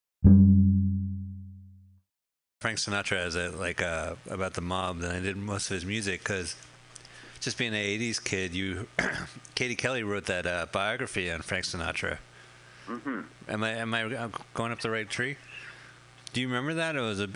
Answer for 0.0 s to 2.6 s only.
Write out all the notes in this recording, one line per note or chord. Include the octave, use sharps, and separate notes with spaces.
F#2 G3